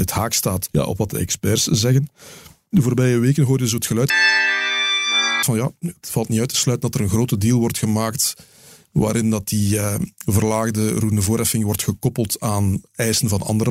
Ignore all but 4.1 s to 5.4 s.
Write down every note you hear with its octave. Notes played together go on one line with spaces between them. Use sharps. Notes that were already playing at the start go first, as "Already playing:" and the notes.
Already playing: B3 D#4 G4 A5
D6
A#3 C#4 E4 G4